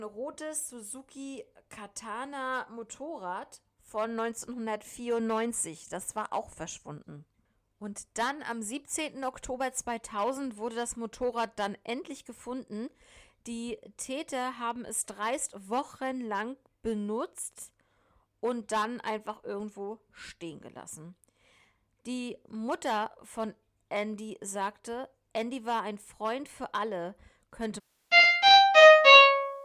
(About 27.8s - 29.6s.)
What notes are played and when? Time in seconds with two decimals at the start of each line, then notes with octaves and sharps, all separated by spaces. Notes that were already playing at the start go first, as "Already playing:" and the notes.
28.12 F5
28.43 G5
28.75 D#5
29.05 C#5